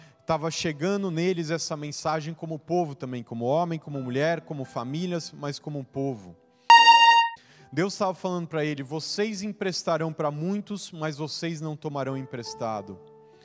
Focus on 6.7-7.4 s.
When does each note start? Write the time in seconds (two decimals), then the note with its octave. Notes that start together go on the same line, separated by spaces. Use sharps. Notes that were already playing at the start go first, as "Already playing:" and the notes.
Already playing: A#5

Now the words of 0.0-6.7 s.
estava chegando neles essa mensagem como povo também, como homem, como mulher, como famílias, mas como povo.